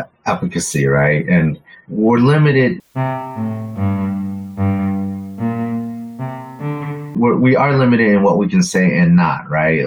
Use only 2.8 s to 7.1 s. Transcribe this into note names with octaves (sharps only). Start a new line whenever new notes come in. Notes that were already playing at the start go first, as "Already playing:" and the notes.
C3
A2
G2
G2
A#2
C3
D3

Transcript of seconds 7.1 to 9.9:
We're, we are limited in what we can say and not, right?